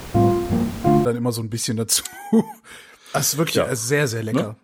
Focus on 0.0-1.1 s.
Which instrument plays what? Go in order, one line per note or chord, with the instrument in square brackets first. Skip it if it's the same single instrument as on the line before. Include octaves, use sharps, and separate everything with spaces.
[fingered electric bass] A2 G3 C4 [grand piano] F4
[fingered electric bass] G2 F3 A#3
[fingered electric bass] D3 A3 D4 [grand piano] F4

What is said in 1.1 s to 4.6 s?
dann immer so ein bisschen dazu. Es ist wirklich ja. sehr, sehr lecker.